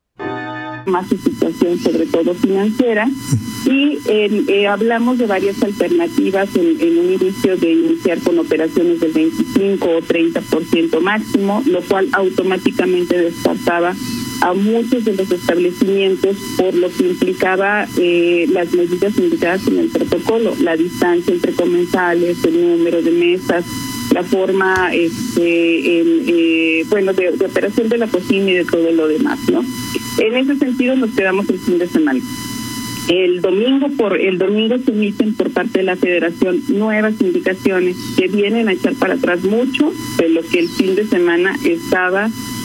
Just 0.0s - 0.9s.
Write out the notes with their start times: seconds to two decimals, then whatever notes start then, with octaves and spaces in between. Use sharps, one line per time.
0.20 B2 C4 D#4 F4 G4 F#5 A5